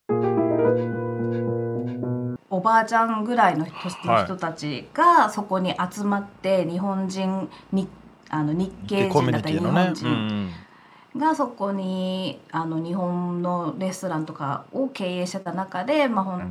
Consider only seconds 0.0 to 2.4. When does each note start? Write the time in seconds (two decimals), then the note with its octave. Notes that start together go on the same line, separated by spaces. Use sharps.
0.09 A#2 G#4
0.23 G4
0.37 A#2 E4
0.51 D#4
0.59 A#4
0.65 A#2 B4
0.92 A#2
1.19 A#2
1.47 A#2
1.75 B2
2.03 B2